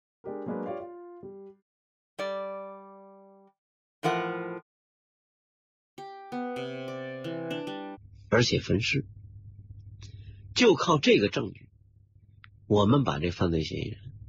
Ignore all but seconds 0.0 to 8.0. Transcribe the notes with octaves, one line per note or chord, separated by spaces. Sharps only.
G#3 D4 G4 A#4
F#3 G#3 A#3 D4 B4
F4 G4 C#5 D5 F5
F4
G3
G3 D5
A2 E3 F3 A#4 F#5
G4
B3
C3
D5
E3
D4
G3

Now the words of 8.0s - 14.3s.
而且焚尸。就靠这个证据，我们把这犯罪嫌疑人